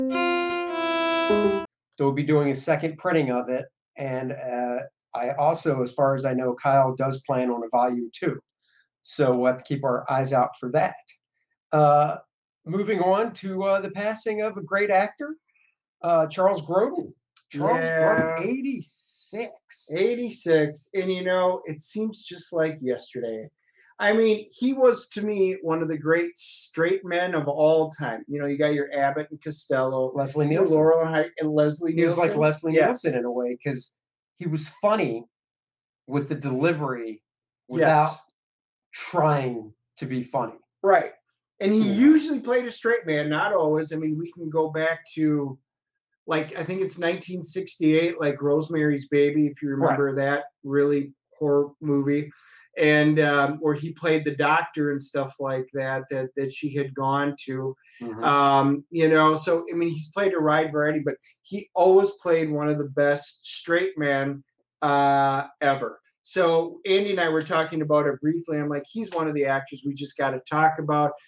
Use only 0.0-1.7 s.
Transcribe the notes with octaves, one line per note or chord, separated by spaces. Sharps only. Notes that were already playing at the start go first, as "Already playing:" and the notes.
Already playing: C4
F4
E4
G#3
G3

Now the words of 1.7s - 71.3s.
they'll be doing a second printing of it. And uh, I also, as far as I know, Kyle does plan on a volume two. So we'll have to keep our eyes out for that. Uh, moving on to uh, the passing of a great actor, uh, Charles Grodin. Charles Yeah. Grodin, 86. 86 and you know it seems just like yesterday i mean he was to me one of the great straight men of all time you know you got your abbott and costello Leslie Nielsen. laurel Hy- and leslie He was Nielsen. like Leslie Yes. Nielsen in a way because he was funny with the delivery without Yes. Trying to be funny. right. And he Yeah. usually played a straight man not always. I mean we can go back to like i think it's 1968 like rosemary's baby if you remember that really horror movie. And um, where he played the doctor and stuff like that that that she had gone to. Um, you know so i mean he's played a wide variety but he always played one of the best straight men uh, ever so andy and i were talking about it briefly i'm like he's one of the actors we just got to talk about